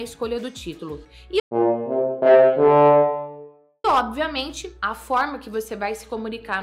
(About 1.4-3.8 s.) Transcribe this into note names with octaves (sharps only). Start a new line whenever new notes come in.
A#2
C3
C3
D3